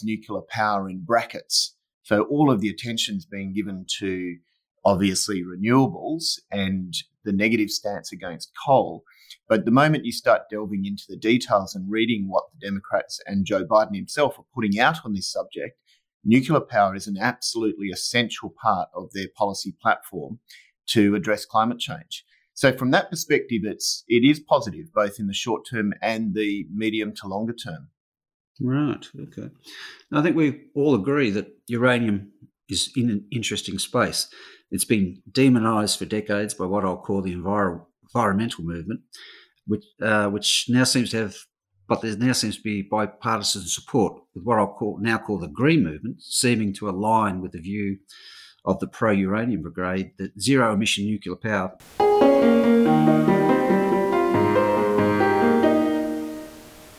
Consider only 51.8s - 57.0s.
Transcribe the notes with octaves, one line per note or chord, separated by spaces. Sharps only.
G#4
C#4
A#3
A#3
D#3
D#4
G3
C4
G3
G3
F4
G#2
C5
G#3
G#2
G4
A#3
D#4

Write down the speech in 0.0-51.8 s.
nuclear power in brackets. So all of the attention's being given to obviously renewables and the negative stance against coal. But the moment you start delving into the details and reading what the Democrats and Joe Biden himself are putting out on this subject, nuclear power is an absolutely essential part of their policy platform to address climate change. So from that perspective, it's it is positive both in the short term and the medium to longer term. Right. Okay. I think we all agree that uranium is in an interesting space. It's been demonized for decades by what I'll call the enviro- environmental movement, which uh, which now seems to have, but there now seems to be bipartisan support with what I'll call now call the green movement, seeming to align with the view of the pro-uranium brigade that zero emission nuclear power